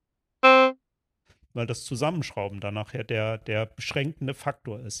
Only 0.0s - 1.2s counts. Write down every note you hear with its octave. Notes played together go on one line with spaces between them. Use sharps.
C4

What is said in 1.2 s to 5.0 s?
weil das Zusammenschrauben dann nachher der, der beschränkende Faktor ist.